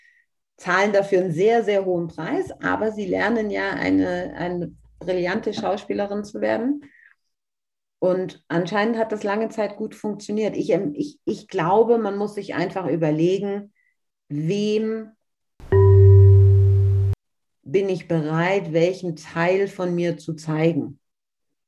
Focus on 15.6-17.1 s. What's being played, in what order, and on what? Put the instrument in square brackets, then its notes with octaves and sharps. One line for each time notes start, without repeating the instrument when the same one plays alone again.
[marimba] G2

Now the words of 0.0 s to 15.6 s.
zahlen dafür einen sehr, sehr hohen Preis, aber sie lernen ja eine, eine brillante Schauspielerin zu werden. Und anscheinend hat das lange Zeit gut funktioniert. Ich, ähm, ich, ich glaube, man muss sich einfach überlegen, wem